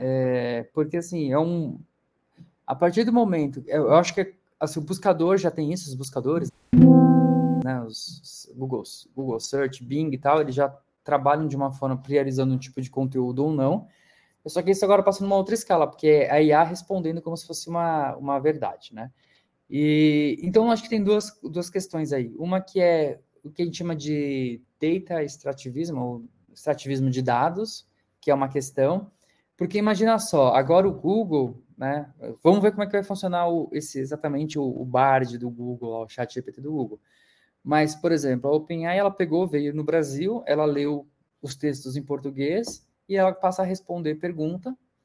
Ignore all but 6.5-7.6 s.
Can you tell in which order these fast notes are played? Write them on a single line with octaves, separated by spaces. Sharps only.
B3 E3 C4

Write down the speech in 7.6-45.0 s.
né? Os Google, Google Search, Bing e tal, eles já trabalham de uma forma priorizando um tipo de conteúdo ou não. Só que isso agora passa numa outra escala, porque é a IA respondendo como se fosse uma, uma verdade, né? E então acho que tem duas, duas questões aí. Uma que é o que a gente chama de data extrativismo, ou extrativismo de dados, que é uma questão. Porque imagina só, agora o Google né? Vamos ver como é que vai funcionar o, esse, exatamente o, o Bard do Google, o chat GPT do Google. Mas, por exemplo, a OpenAI, ela pegou, veio no Brasil, ela leu os textos em português e ela passa a responder pergunta